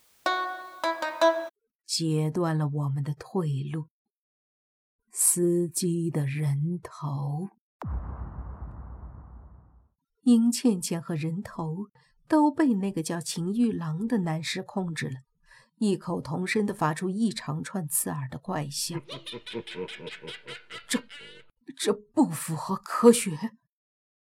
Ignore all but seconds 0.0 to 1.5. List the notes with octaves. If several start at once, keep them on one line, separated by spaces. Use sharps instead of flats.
F#4
E4
D#4
E4